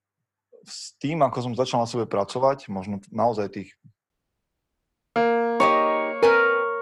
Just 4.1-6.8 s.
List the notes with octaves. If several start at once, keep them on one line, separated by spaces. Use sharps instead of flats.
A#3
D#4 G4 C#5 D#5
C4 A#4 B4 G#5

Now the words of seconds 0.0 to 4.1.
s tým, ako som začal na sebe pracovať, možno naozaj tých